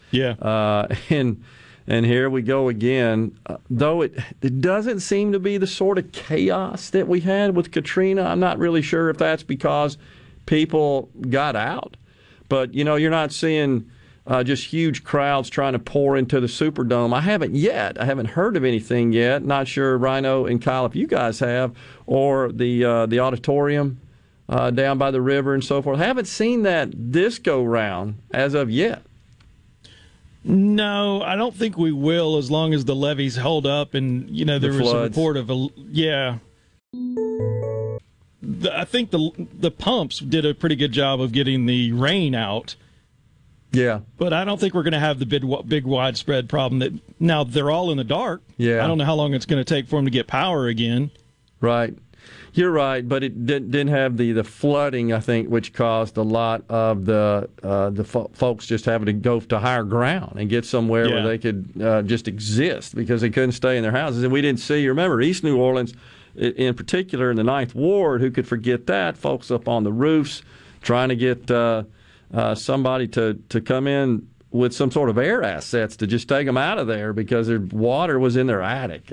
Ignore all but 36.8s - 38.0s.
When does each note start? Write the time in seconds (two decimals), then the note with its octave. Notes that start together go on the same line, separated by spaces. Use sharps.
36.93 B3
37.17 A4
37.39 A2 B4
37.62 A4 C#5